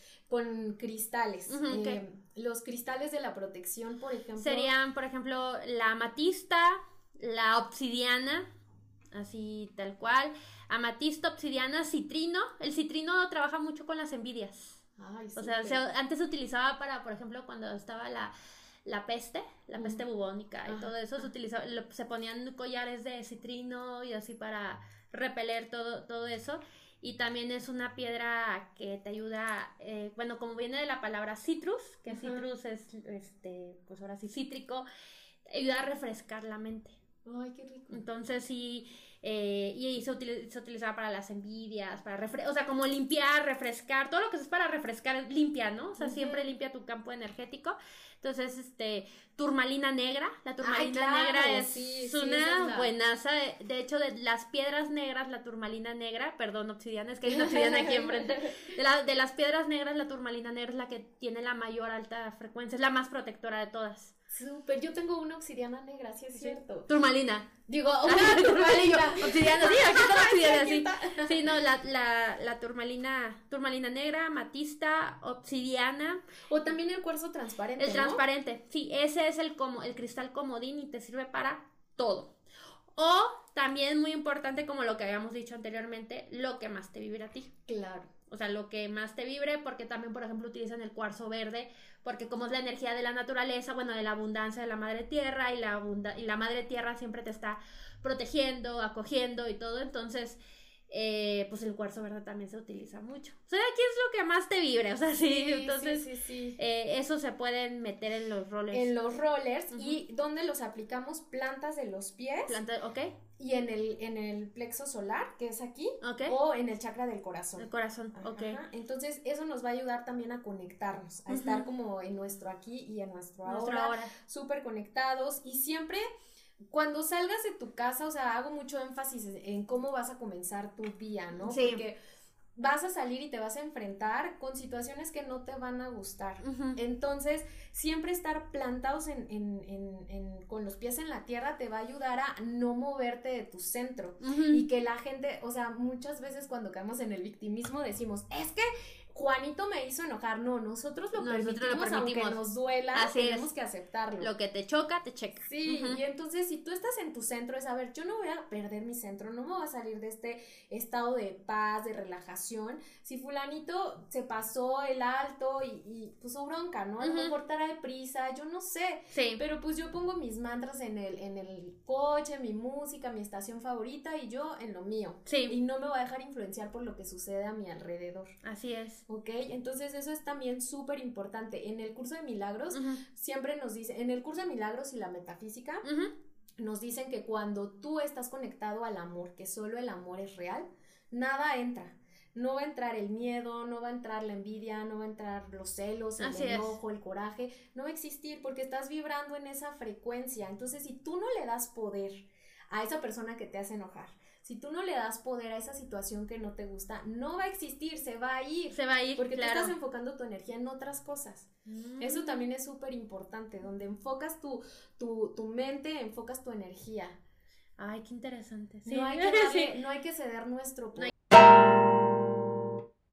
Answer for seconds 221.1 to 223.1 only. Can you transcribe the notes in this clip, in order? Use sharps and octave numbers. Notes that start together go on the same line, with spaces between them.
A#2 G3 G#3 A#4 E5 A#5